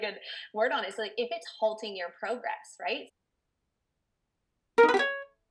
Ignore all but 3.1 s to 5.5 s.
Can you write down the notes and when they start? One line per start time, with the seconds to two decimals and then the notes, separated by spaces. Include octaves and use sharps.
4.78 A#4
4.83 D#4
4.89 B4
4.94 G4
4.99 C#5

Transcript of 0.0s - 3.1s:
good word on it. So, like, if it's halting your progress, right?